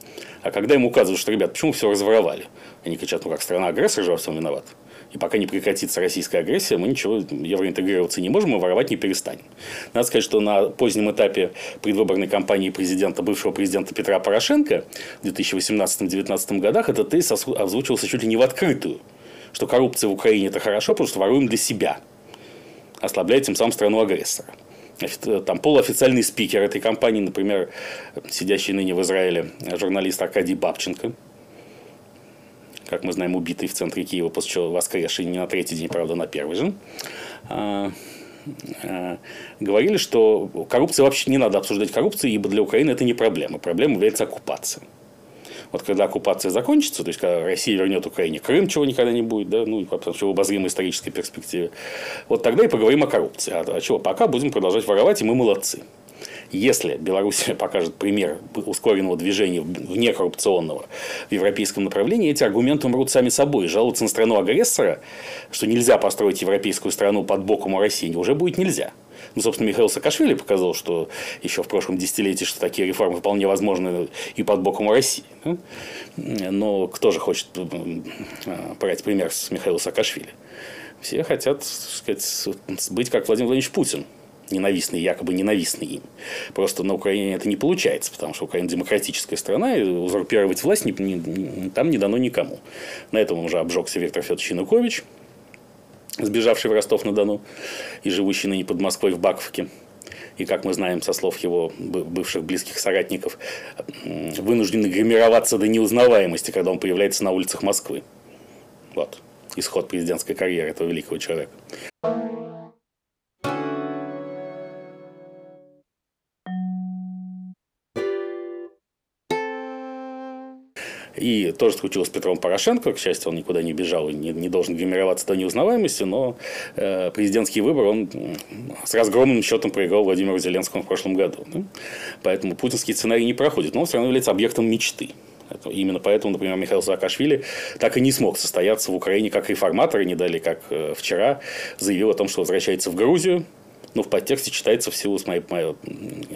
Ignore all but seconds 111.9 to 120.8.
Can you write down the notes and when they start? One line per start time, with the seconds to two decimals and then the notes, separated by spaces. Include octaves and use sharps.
112.04 E3 A3 A#3
113.44 D3 E3 F#3 B3 C#4 F#4 C#5
116.46 F#3
117.96 F4 G4 B4 D5
119.30 C4 A4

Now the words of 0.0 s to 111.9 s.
А когда им указывают, что, ребят, почему все разворовали? Они кричат, ну как, страна-агрессор же во всем виноват. И пока не прекратится российская агрессия, мы ничего евроинтегрироваться не можем, и воровать не перестанем. Надо сказать, что на позднем этапе предвыборной кампании президента, бывшего президента Петра Порошенко в 2018-2019 годах этот тезис озвучивался чуть ли не в открытую, что коррупция в Украине это хорошо, потому что воруем для себя, ослабляя тем самым страну агрессора там полуофициальный спикер этой компании, например, сидящий ныне в Израиле журналист Аркадий Бабченко, как мы знаем, убитый в центре Киева, после чего воскресший не на третий день, правда, на первый же, а, а, говорили, что коррупция вообще не надо обсуждать коррупцию, ибо для Украины это не проблема. Проблема является оккупация. Вот когда оккупация закончится, то есть когда Россия вернет Украине Крым, чего никогда не будет, да, ну, вообще в обозримой исторической перспективе, вот тогда и поговорим о коррупции. А, а чего? Пока будем продолжать воровать, и мы молодцы. Если Беларусь покажет пример ускоренного движения внекоррупционного в европейском направлении, эти аргументы умрут сами собой. Жаловаться на страну-агрессора, что нельзя построить европейскую страну под боком у России, уже будет нельзя. Ну, собственно, Михаил Саакашвили показал, что еще в прошлом десятилетии, что такие реформы вполне возможны и под боком у России. Но кто же хочет брать пример с Михаила Саакашвили? Все хотят, сказать, быть как Владимир Владимирович Путин ненавистный, якобы ненавистный им. Просто на Украине это не получается, потому что Украина демократическая страна, и узурпировать власть не, не, там не дано никому. На этом уже обжегся Виктор Федорович Янукович, сбежавший в Ростов-на-Дону и живущий ныне под Москвой в Баковке. И, как мы знаем со слов его бывших близких соратников, вынуждены гримироваться до неузнаваемости, когда он появляется на улицах Москвы. Вот исход президентской карьеры этого великого человека.